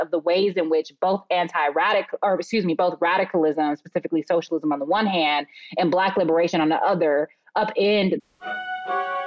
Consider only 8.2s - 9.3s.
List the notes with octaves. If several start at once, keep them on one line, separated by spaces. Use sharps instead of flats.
F#5
G4 C#5 F#5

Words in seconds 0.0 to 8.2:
of the ways in which both anti-radical or excuse me, both radicalism, specifically socialism on the one hand, and black liberation on the other upend